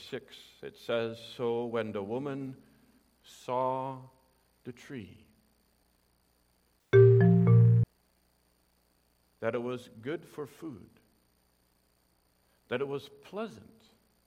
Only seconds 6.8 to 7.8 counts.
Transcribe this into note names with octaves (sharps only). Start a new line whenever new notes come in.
A#2 G4
F3
A#2